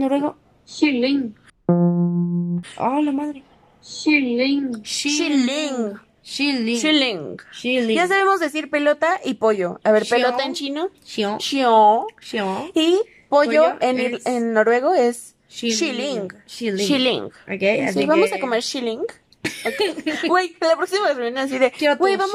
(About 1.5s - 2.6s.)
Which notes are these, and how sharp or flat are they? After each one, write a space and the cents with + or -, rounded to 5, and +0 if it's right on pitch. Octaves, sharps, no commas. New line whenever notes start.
F3 -10